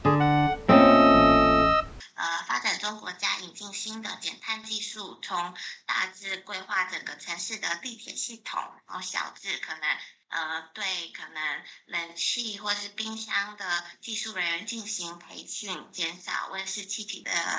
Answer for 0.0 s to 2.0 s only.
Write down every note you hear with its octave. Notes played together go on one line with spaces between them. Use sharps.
D3 G#4
F#5
A#2 A3 C4 C#4 D#5 E6
A1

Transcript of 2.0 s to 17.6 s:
呃发展中国家引进新的减碳技术，从大致规划整个城市的地铁系统，然后小至可能。呃，对，可能冷气或是冰箱的技术人员进行培训，减少温室气体的